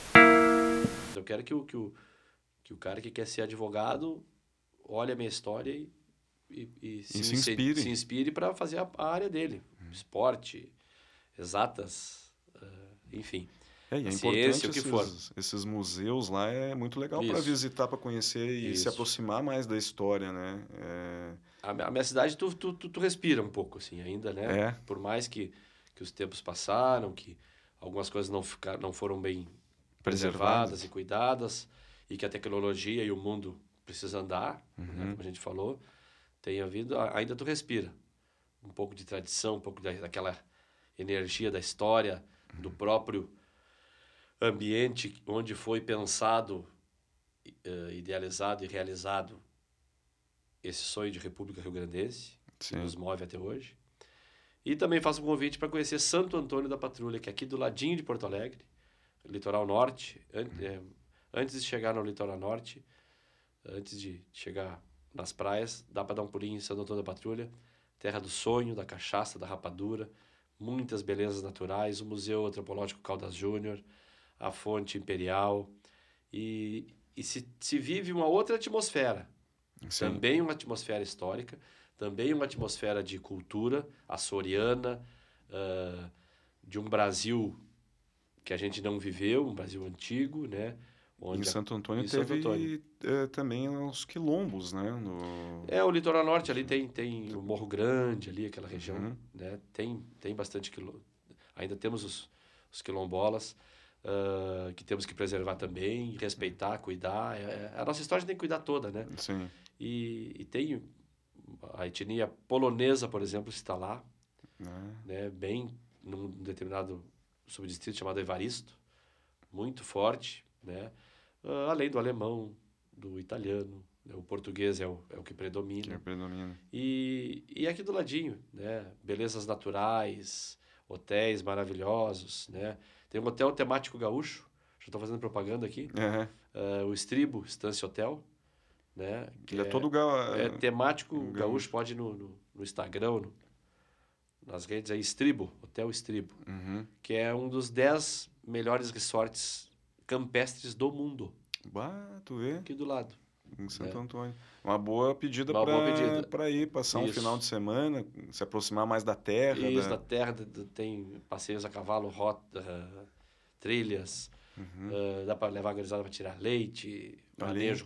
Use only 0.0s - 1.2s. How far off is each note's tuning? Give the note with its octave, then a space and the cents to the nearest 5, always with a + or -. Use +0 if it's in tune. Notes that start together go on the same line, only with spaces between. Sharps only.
A#3 +0 E4 +0 F5 +10